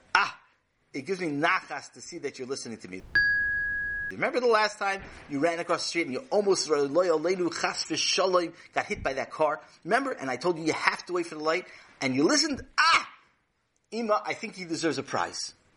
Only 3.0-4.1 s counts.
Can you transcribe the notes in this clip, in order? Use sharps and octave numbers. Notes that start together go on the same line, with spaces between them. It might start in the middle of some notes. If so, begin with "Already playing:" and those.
G#6